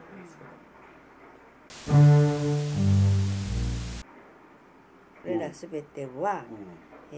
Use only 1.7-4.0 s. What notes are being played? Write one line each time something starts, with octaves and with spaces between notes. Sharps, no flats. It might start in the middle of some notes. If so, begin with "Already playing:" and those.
D3
G2
A#1